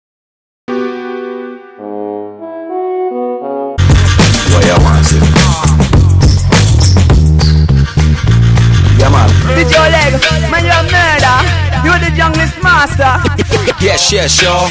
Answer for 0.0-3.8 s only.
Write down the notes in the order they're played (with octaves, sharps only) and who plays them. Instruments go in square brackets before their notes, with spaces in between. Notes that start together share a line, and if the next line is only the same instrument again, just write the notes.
[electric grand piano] B3 F#4 G4
[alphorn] G#2
E4
F#4
B3
C#3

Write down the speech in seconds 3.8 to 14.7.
Why y'all want it? Yeah, man. Did your leg, man, you're murder. You're the youngest master. yes, yes, y'all.